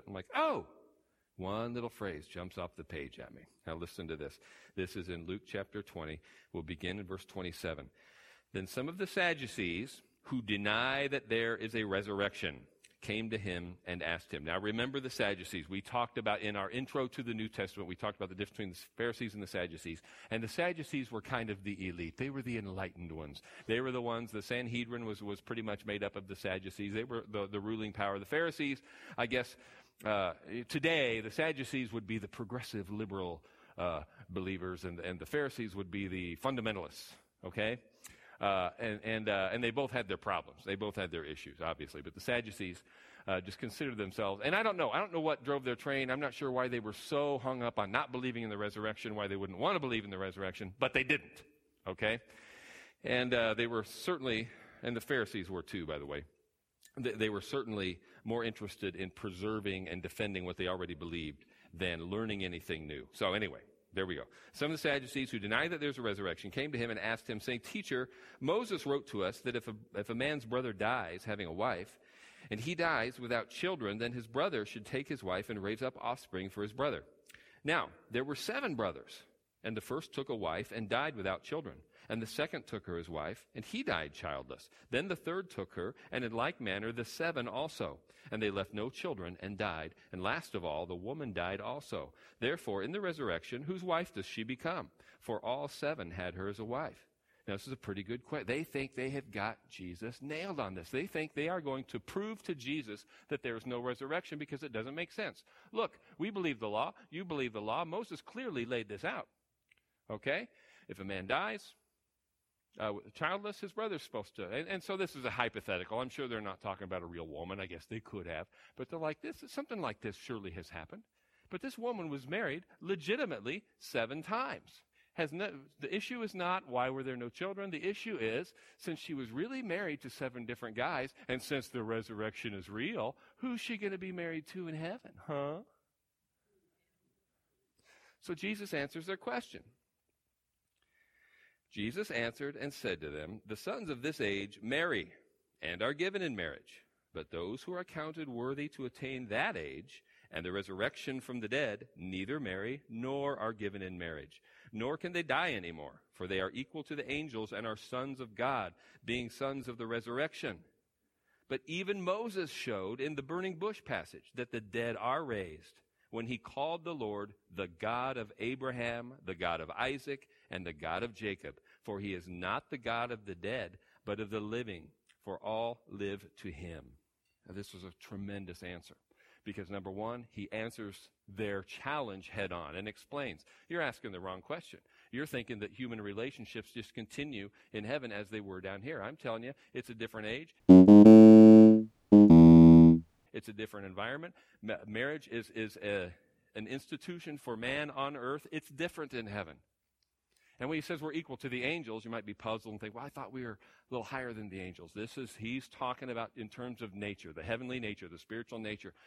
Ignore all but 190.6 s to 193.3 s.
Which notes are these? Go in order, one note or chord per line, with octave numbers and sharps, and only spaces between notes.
F#2
G#2
A2
G#2
E2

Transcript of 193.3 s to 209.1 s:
It's a different environment. Ma- marriage is, is a, an institution for man on earth, it's different in heaven. And when he says we're equal to the angels, you might be puzzled and think, well, I thought we were a little higher than the angels. This is, he's talking about in terms of nature, the heavenly nature, the spiritual nature.